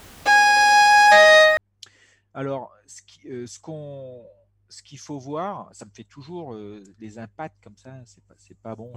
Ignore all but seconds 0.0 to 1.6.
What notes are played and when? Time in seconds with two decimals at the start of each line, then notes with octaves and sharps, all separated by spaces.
0.26 G#5
1.12 D#5